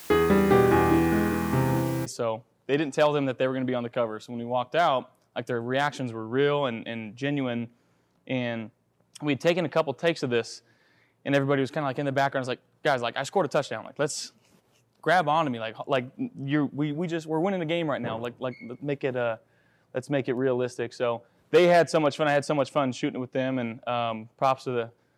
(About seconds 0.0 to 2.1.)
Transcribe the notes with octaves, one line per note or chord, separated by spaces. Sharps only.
E2 G#4
G3
B2 G4
E2
E3
G#3
E3
C3
E3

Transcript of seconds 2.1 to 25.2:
So they didn't tell them that they were going to be on the cover. So when we walked out, like their reactions were real and, and genuine, and we'd taken a couple takes of this, and everybody was kind of like in the background. was like, guys, like I scored a touchdown. Like let's grab onto me. Like like you're we we just we're winning the game right now. Like like make it uh let's make it realistic. So they had so much fun. I had so much fun shooting with them, and um, props to the